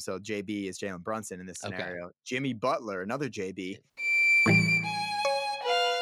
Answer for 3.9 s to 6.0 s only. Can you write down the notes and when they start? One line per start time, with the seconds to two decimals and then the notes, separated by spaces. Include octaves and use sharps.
4.01 D7
4.46 A2 E3 G3
4.85 G#5
5.25 C#5
5.63 B4 F5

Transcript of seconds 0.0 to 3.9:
So JB is Jalen Brunson in this scenario. Okay. Jimmy Butler, another JB.